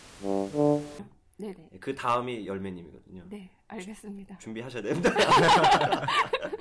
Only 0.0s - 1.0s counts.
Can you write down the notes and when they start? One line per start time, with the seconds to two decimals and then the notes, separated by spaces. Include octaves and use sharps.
0.22 G2
0.53 D3